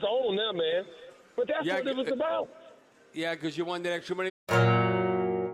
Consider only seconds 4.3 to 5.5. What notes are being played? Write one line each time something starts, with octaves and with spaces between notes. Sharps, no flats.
F#2 A#2 F#3